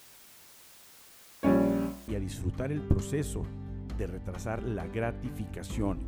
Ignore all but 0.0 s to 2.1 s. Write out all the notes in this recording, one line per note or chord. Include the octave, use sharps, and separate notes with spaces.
A#1 G3 C#4 C#5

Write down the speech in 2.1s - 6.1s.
y a disfrutar el proceso de retrasar la gratificación.